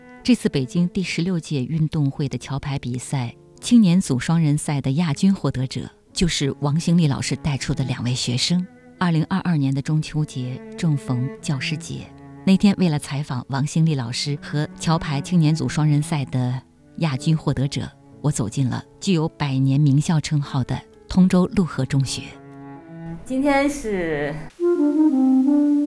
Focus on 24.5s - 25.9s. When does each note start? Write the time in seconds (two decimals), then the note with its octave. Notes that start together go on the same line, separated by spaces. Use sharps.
24.60 F4
24.77 D4
24.94 D#4
25.11 C4
25.44 D4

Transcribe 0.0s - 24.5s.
这次北京第十六届运动会的桥牌比赛青年组双人赛的亚军获得者，就是王兴利老师带出的两位学生。二零二二年的中秋节正逢教师节，那天为了采访王兴利老师和桥牌青年组双人赛的亚军获得者，我走进了具有百年名校称号的。通州陆河中学，今天是